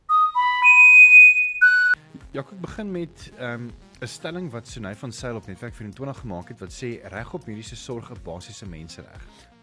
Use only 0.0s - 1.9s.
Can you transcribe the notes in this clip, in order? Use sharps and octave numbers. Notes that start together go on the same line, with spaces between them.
D#6
B5
D#7
F#6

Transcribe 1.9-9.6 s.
Jaco ek begin met 'n um, stelling wat Sunay van Sail op Netwerk 24 gemaak het wat sê reg op mediese sorg 'n basiese mensereg.